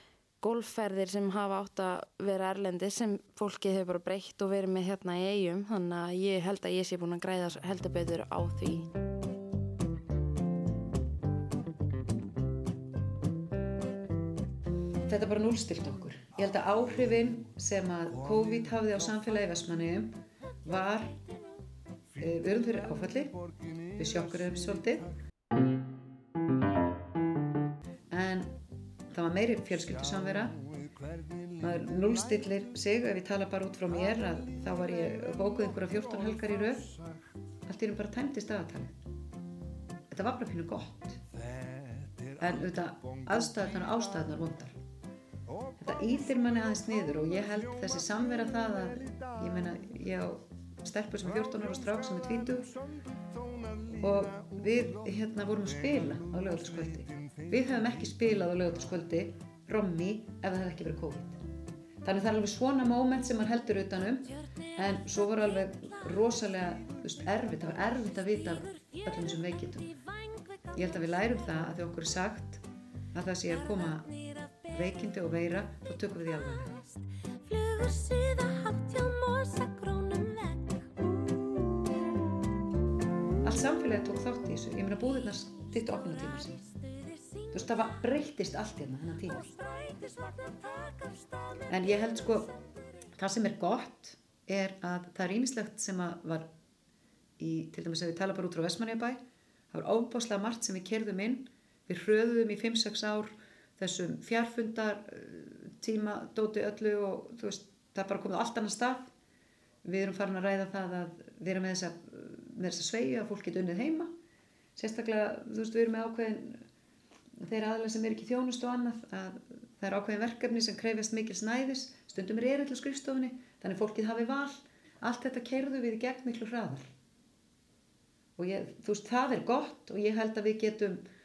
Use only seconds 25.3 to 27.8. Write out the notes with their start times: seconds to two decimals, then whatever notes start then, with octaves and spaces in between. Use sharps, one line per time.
25.51 A#2
25.56 C3
26.35 E3
26.48 C3
26.62 G2
26.75 F2
27.15 E3
27.35 D3
27.55 D3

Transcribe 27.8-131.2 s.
en það var meiri fjölskyldusamvera, maður nullstillir sig, ef ég tala bara út frá mér, að þá var ég bókuð einhverja 14 helgar í rauð, allt í raun bara tæmtist aðtalið. Þetta var bara pínu gott, en auðvitað aðstæðunar og ástæðunar vondar. Þetta ítir manni aðeins niður og ég held þessi samvera það að, ég meina, ég á stelpur sem er 14 ára og strák sem er 20 og við hérna vorum að spila á lögataskvöldi. Við hefum ekki spilað á lögataskvöldi rommi ef það hefði ekki verið COVID. Þannig það er alveg svona móment sem mann heldur utanum en svo voru alveg rosalega veist, erfitt, það var erfitt að vita öllum þessum veikitum. Ég held að við lærum það að því okkur er sagt að það sé að koma veikindi og veira þá tökum við því alveg. Allt samfélagi tók þátt í þessu. Ég meina búðirnar stýttu opna tíma sín. Þú veist, það var, breytist allt hérna hennar tíma. En ég held sko, það sem er gott er að það er ímislegt sem að var í, til dæmis að við tala bara út frá Vestmannjabæ, það var óbáslega margt sem við kerðum inn, við hröðum í 5-6 ár þessum fjárfundar tíma dóti öllu og þú veist, það bara komið á allt annar stað. Við erum farin að ræða það að við erum með þessa, með þessa sveigi að fólk geta unnið heima. Sérstaklega, þú veist, við erum með ákveðin þeir aðlega sem er ekki þjónust og annað að það er ákveðin verkefni sem krefjast mikil snæðis, stundum er erill á skrifstofunni, þannig fólkið hafi val. Allt þetta kerðu við í gegn miklu hraðar. Og ég, þú veist, það er gott og ég held að við getum